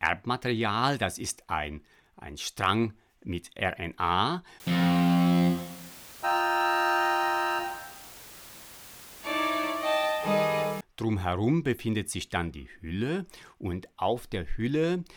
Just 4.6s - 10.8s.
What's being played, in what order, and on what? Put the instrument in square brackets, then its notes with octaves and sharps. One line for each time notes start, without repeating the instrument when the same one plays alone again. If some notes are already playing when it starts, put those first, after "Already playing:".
[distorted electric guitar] F2
[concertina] F4 D#5 G5 A#5 E6
[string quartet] D#4 E4 C#5 D5 A5
D#5 G5 A5
D#3 G3 G#4 A4 B4 D#5